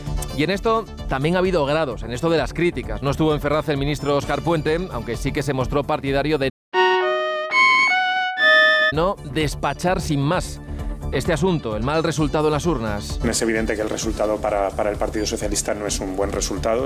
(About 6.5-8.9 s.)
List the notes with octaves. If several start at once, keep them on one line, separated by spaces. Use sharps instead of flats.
F#4 A#5
D#5
C6 C#7
F#5
D#5 A6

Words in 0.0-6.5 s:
Y en esto también ha habido grados, en esto de las críticas. No estuvo en Ferraz el ministro Oscar Puente, aunque sí que se mostró partidario de